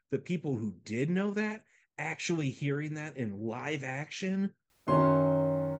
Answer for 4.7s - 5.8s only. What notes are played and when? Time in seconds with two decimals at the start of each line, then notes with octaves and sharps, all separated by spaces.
4.87 F#2 D#3 F#3 C#4 C6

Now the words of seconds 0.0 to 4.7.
The people who did know that actually hearing that in live action